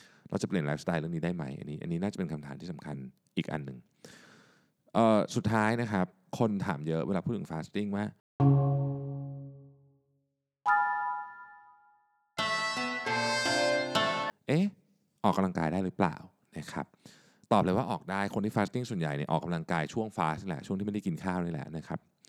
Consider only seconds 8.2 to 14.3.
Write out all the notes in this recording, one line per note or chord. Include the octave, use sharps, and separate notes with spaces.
C#3
G#5 B5 D#6 F6 A6
A3 E5
B3
A#2 A4 C5
C3 D4 F4
A3 A4